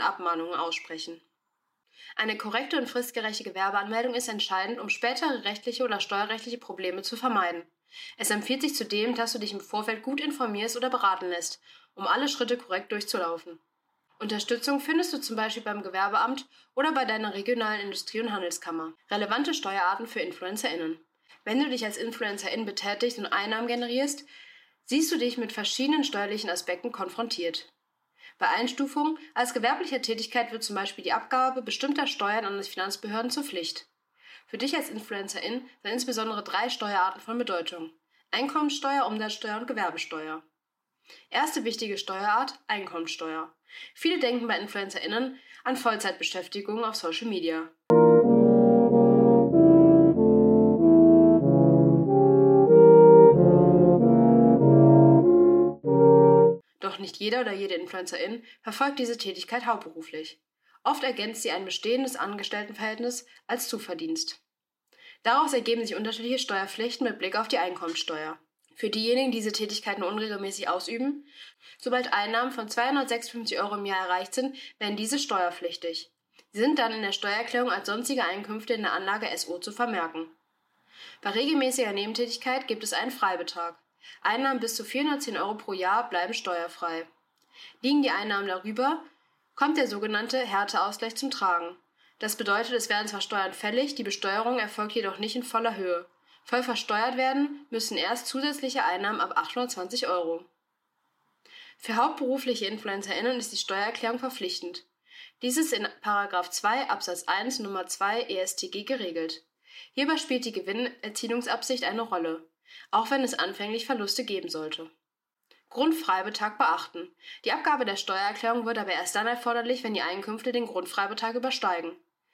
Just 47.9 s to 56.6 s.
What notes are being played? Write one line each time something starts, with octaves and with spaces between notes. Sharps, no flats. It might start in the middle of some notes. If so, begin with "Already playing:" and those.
Already playing: E3 A#3 D4 F4 A#4
C#2 C#3 G3 A#3
C#2 C#3 G3 A#3
F2 C#3 G3 A#3 E4
F2 D3 A3
E2 E3 A3 E4
C#2 C#3 E3
C#2 C#3 F3 C#4 G4
E3 G3 C#4 G4 A#4
D2 C#3 F3
C#2 C#3 E3 A#3
C#3 G3 A#3 E4
D2 D3 A3 C#4 F4
C#3 F3 C#4 G4 A#4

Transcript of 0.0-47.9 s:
Abmahnungen aussprechen. Eine korrekte und fristgerechte Gewerbeanmeldung ist entscheidend, um spätere rechtliche oder steuerrechtliche Probleme zu vermeiden. Es empfiehlt sich zudem, dass du dich im Vorfeld gut informierst oder beraten lässt, um alle Schritte korrekt durchzulaufen. Unterstützung findest du zum Beispiel beim Gewerbeamt oder bei deiner regionalen Industrie- und Handelskammer. Relevante Steuerarten für InfluencerInnen. Wenn du dich als InfluencerIn betätigst und Einnahmen generierst, siehst du dich mit verschiedenen steuerlichen Aspekten konfrontiert. Bei Einstufung als gewerbliche Tätigkeit wird zum Beispiel die Abgabe bestimmter Steuern an die Finanzbehörden zur Pflicht. Für dich als Influencerin sind insbesondere drei Steuerarten von Bedeutung. Einkommensteuer, Umsatzsteuer und Gewerbesteuer. Erste wichtige Steuerart, Einkommensteuer. Viele denken bei InfluencerInnen an Vollzeitbeschäftigung auf Social Media.